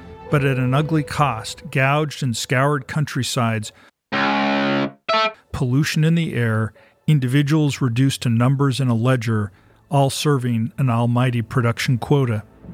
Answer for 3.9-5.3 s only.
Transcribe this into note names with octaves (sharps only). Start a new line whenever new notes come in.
C#2
A4 E5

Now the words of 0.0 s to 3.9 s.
but at an ugly cost gouged and scoured countrysides,